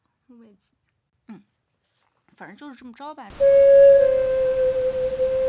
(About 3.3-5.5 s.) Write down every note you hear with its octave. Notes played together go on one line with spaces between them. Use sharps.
C#5
C5
C5